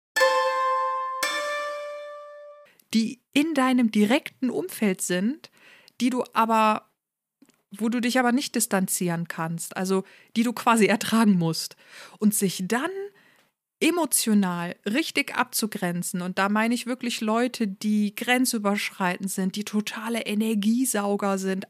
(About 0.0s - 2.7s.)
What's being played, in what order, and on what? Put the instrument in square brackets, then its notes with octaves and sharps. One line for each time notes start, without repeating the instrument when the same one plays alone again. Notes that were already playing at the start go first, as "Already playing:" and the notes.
[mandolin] C5 A5
D5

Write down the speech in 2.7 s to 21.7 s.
die in deinem direkten Umfeld sind, die du aber, wo du dich aber nicht distanzieren kannst, also die du quasi ertragen musst. Und sich dann emotional richtig abzugrenzen. Und da meine ich wirklich Leute, die grenzüberschreitend sind, die totale Energiesauger sind.